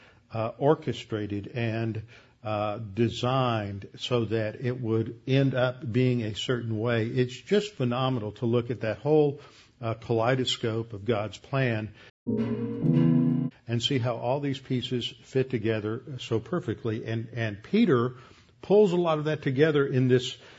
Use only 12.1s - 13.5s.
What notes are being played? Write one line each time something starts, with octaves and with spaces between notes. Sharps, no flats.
A#2 A#3 C#4 G#4
C#3 E3 B3 E4 B4